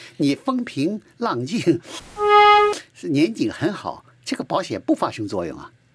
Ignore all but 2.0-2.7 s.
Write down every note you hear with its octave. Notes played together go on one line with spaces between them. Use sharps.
G#4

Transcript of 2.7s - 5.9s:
是 年景很好，这个保险不发生作用啊。